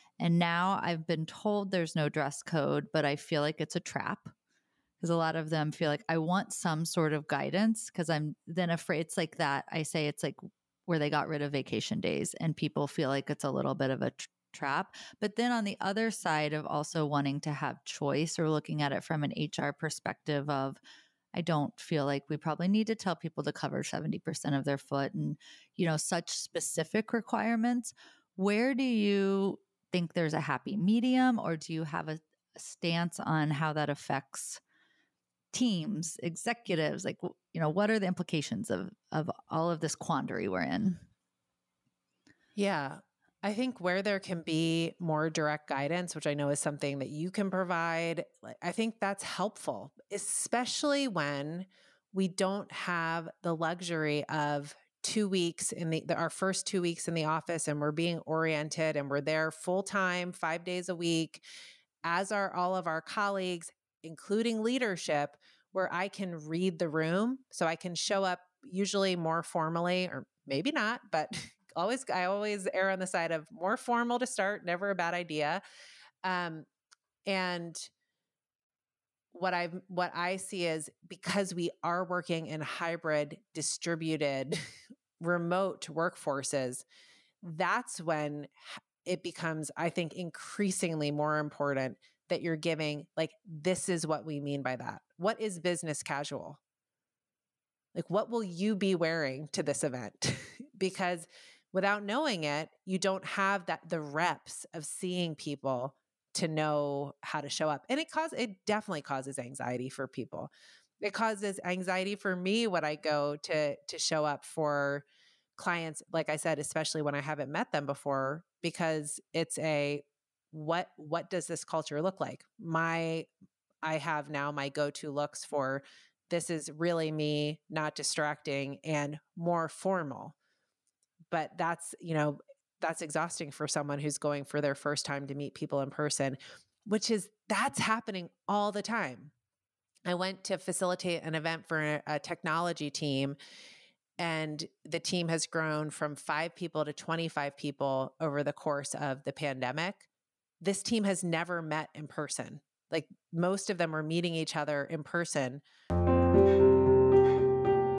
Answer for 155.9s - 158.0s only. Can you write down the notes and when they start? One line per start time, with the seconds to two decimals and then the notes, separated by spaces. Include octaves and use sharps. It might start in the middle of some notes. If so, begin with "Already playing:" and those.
Already playing: F2 C4
156.07 C4
156.34 G3
156.60 C3
156.86 C3
157.12 G4
157.38 G4
157.65 G4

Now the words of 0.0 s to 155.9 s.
And now I've been told there's no dress code, but I feel like it's a trap because a lot of them feel like I want some sort of guidance because I'm then afraid it's like that. I say it's like where they got rid of vacation days and people feel like it's a little bit of a trap. But then on the other side of also wanting to have choice or looking at it from an HR perspective of, I don't feel like we probably need to tell people to cover 70% of their foot and, you know, such specific requirements. Where do you think there's a happy medium or do you have a, stance on how that affects teams, executives? Like, you know, what are the implications of, of all of this quandary we're in? Yeah. I think where there can be more direct guidance, which I know is something that you can provide, I think that's helpful, especially when we don't have the luxury of two weeks in the, our first two weeks in the office and we're being oriented and we're there full time five days a week as are all of our colleagues including leadership where i can read the room so i can show up usually more formally or maybe not but always I always err on the side of more formal to start, never a bad idea. Um, and what I what I see is because we are working in hybrid distributed remote workforces, that's when it becomes I think increasingly more important that you're giving like this is what we mean by that. What is business casual? Like what will you be wearing to this event? because without knowing it, you don't have that the reps of seeing people to know how to show up. And it causes it definitely causes anxiety for people. It causes anxiety for me when I go to to show up for clients like I said especially when I haven't met them before because it's a what what does this culture look like? My I have now my go-to looks for this is really me, not distracting and more formal but that's you know that's exhausting for someone who's going for their first time to meet people in person which is that's happening all the time. I went to facilitate an event for a, technology team and the team has grown from 5 people to 25 people over the course of the pandemic. This team has never met in person. Like most of them were meeting each other in person